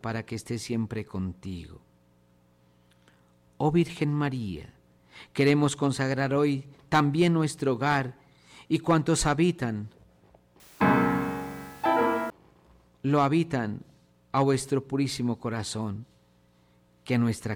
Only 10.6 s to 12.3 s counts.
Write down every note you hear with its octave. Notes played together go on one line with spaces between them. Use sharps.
C#2 F#2 B2
E4 G5 A5
A#3 E4 A#4